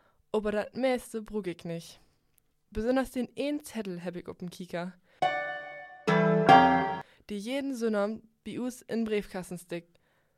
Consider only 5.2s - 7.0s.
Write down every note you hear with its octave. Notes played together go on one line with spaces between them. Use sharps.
D5 F#5
E3 G3 A4
F2 G4 C#5 F5 G5 A#5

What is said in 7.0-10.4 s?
die jeden Sonntag bi us in Briefkasten stickt.